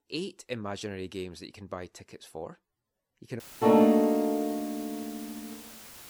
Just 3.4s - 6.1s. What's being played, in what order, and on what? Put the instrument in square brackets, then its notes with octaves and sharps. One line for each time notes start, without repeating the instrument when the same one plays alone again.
[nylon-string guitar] A3 A#3 D4 D#4 F#4 A4